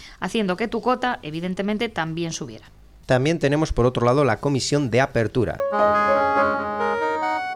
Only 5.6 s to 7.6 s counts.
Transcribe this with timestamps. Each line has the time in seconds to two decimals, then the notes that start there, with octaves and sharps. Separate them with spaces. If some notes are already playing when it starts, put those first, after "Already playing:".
Already playing: C#5
5.72 G#3
5.79 D#5
5.93 G#4
6.08 C#5
6.15 C#4
6.36 G#3 C#5
6.57 G#3
6.79 A#4
7.01 D#4
7.22 F#5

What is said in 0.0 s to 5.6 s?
haciendo que tu cuota, evidentemente, también subiera. También tenemos por otro lado la comisión de apertura.